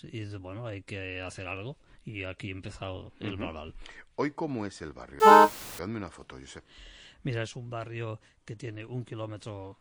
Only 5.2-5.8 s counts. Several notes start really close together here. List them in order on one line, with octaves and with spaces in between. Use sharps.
A4 G#3 D#4